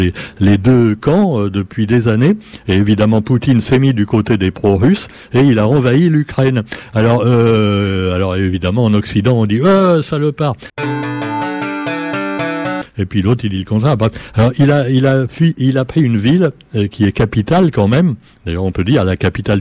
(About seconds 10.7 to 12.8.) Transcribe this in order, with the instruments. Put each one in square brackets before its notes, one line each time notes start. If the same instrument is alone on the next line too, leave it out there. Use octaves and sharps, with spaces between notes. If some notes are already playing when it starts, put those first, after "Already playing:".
[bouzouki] D3
[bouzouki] C3 [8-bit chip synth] D4
[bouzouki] B2
A2
F#3
G3
E3
G3
E3
F#3